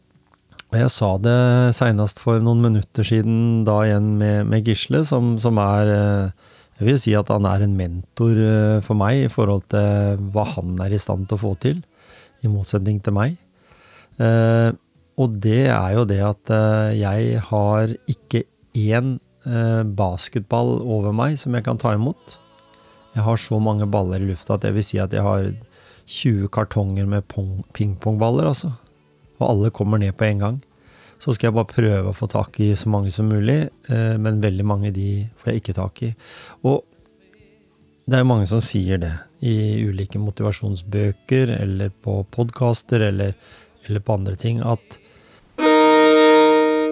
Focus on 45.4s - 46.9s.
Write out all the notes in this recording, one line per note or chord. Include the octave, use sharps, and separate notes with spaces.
D#4 A#4